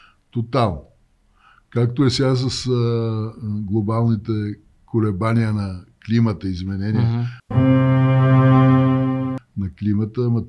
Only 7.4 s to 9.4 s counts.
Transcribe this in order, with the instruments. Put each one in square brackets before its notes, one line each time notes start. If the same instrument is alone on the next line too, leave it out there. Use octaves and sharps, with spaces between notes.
[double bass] C3 C4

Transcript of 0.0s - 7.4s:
тотално. Както е сега с а, глобалните колебания на климата, изменения Мгм.